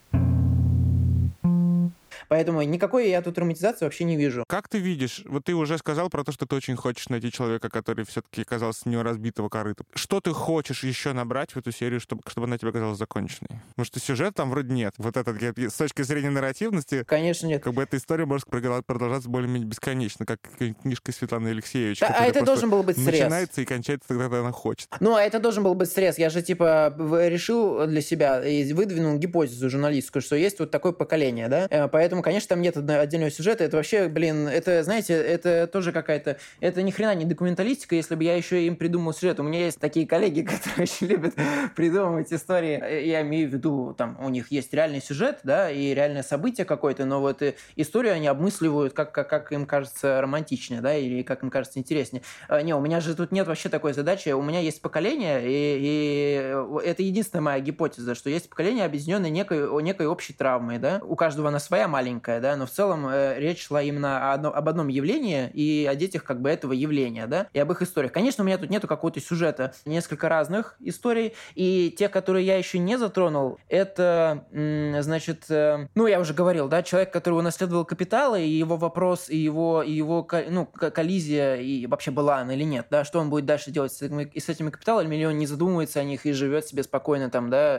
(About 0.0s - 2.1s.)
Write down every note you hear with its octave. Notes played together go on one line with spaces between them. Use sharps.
F2 B2 C4 C#4
F3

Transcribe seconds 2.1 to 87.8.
Поэтому никакой я тут романтизации вообще не вижу. Как ты видишь, вот ты уже сказал про то, что ты очень хочешь найти человека, который все-таки оказался не разбитого корыта. Что ты хочешь еще набрать в эту серию, чтобы, чтобы она тебе казалась законченной? Потому что сюжет там вроде нет. Вот этот, с точки зрения нарративности... Конечно, нет. Как бы эта история может продолжаться более-менее бесконечно, как книжка Светланы Алексеевич. Да, а это должен был быть срез. Начинается и кончается тогда, когда она хочет. Ну, а это должен был быть срез. Я же, типа, решил для себя и выдвинул гипотезу журналистскую, что есть вот такое поколение, да? Э, поэтому, конечно, там нет отдельного сюжета. Это вообще, блин, это, знаете, это тоже какая-то... Это ни хрена не документалистика, если бы я еще им придумал сюжет. У меня есть такие коллеги, которые очень любят придумывать истории. Э, я имею в виду, там, у них есть реальный сюжет, да, и реальное событие какое-то, но вот историю они обмысливают, как, как, как им кажется романтичнее, да, или как им кажется интереснее. Э, не, у меня же тут нет вообще такой задачи. У меня есть поколение, и, и это единственная моя гипотеза, что есть поколение, объединенное некой, некой общей травмой, да. У каждого она своя маленькая, да, но в целом э, речь шла именно о, об одном явлении и о детях как бы этого явления, да, и об их историях. Конечно, у меня тут нету какого-то сюжета, несколько разных историй, и те, которые я еще не затронул, это, значит, э, ну, я уже говорил, да, человек, который унаследовал капиталы, и его вопрос, и его, и его ну, коллизия, и вообще была она или нет, да, что он будет дальше делать с этими, с этими капиталами, или он не задумывается о них и живет себе спокойно там, да.